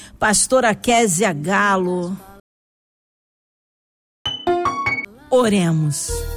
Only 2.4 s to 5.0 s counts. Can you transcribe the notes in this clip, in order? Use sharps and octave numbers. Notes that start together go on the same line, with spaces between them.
F#7
F4
C#6
C#7